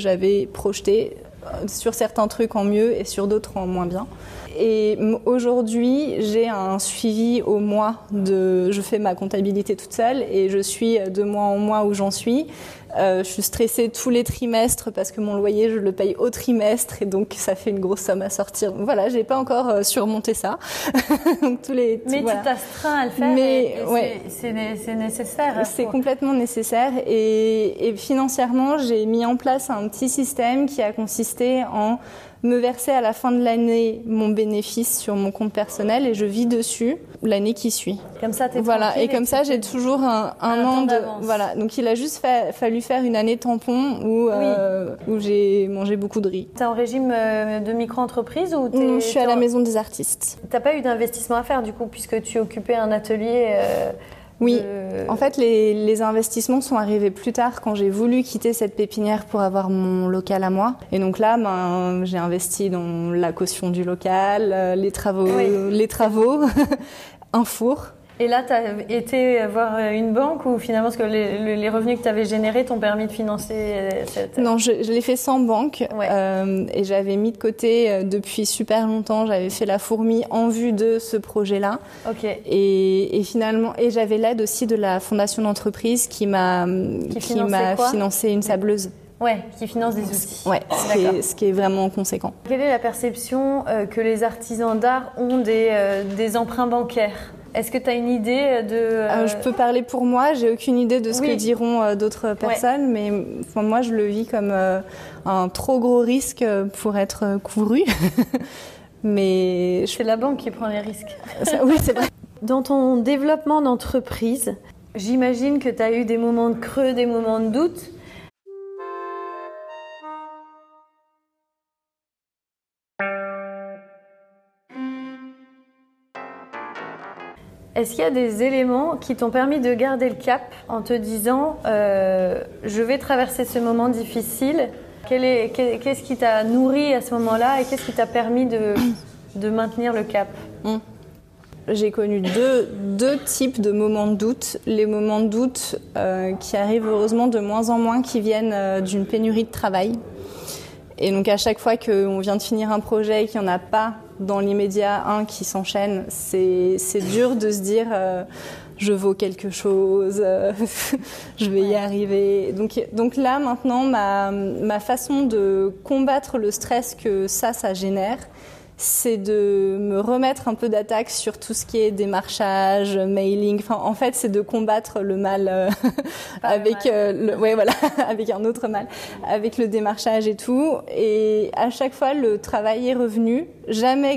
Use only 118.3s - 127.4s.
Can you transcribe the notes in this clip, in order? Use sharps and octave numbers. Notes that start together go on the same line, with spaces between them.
G4
F4 A4 C5
D#5
A#5
D#4
G3
C4
F#2 C#3 C4 E5
A#2 A3 D4 E4 G#4
A1 B2 G#3 A3 F#4 A#4
C#3 F#3 G3
F2 G#4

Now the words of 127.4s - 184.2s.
Est-ce qu'il y a des éléments qui t'ont permis de garder le cap en te disant je vais traverser ce moment difficile Qu'est-ce qui t'a nourri à ce moment-là et qu'est-ce qui t'a permis de, maintenir le cap hmm. J'ai connu deux, deux, types de moments de doute. Les moments de doute euh, qui arrivent heureusement de moins en moins, qui viennent euh, d'une pénurie de travail. Et donc à chaque fois qu'on vient de finir un projet et qu'il n'y en a pas dans l'immédiat un qui s'enchaîne, c'est dur de se dire... Euh, je vaux quelque chose, euh, je vais y arriver. Donc, donc là, maintenant, ma, ma façon de combattre le stress que ça, ça génère, c'est de me remettre un peu d'attaque sur tout ce qui est démarchage, mailing. Enfin, en fait, c'est de combattre le mal euh, avec euh, le, ouais, voilà, avec un autre mal, avec le démarchage et tout. Et à chaque fois, le travail est revenu. Jamais